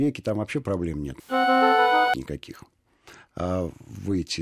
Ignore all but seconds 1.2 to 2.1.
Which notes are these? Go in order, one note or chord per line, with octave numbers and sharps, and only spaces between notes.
C4 F#5
C4
A4
B4
D#4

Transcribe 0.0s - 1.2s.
реки, там вообще проблем нет